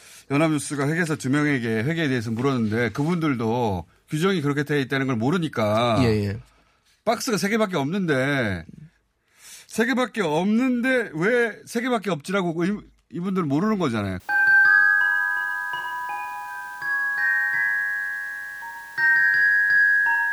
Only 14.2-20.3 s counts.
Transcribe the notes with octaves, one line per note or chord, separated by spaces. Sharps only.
G#5 G6
G6
D#6 G#6
B5
B5
B5
G#5
G6
C#6 G#6
G#5 G6 A#6
A#5 G#6 B6
G6
G6
A#5
A#5 G6 A#6
G#6
G6 G#6
G6 G#6
A#5